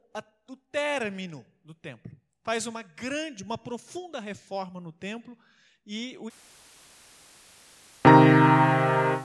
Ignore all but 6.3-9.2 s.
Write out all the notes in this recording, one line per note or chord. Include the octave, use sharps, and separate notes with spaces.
C3 D#3 A#5